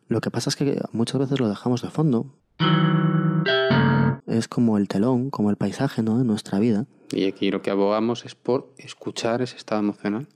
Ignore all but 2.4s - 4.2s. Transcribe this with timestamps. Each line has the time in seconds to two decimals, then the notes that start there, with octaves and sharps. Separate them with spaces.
2.60 D#3 E3 F#3
3.46 G4 E5
3.70 C#2 G2 C#3 F3 A3 A#3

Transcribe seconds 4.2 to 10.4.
Es como el telón, como el paisaje ¿no? de nuestra vida. Y aquí lo que abogamos es por escuchar ese estado emocional.